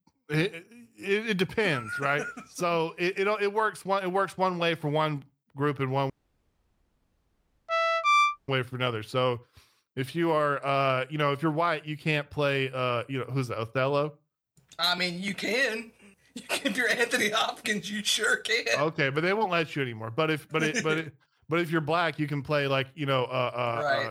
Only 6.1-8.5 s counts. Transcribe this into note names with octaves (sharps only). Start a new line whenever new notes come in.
E5
D6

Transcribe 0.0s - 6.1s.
it, it, it depends, right? so it, it it works one it works one way for one group and one